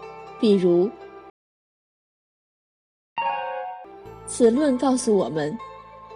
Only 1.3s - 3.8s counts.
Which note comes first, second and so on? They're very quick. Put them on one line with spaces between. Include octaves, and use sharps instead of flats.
A#5 C#5 G#5 F#5 C5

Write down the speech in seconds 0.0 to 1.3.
比如，